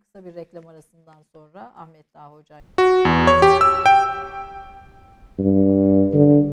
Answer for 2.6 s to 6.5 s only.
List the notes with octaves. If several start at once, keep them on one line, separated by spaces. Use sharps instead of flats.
F#4
E2
C#5
G4
E6
G5
G2
D3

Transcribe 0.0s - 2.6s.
Kısa bir reklam arasından sonra Ahmet Dağ Hoca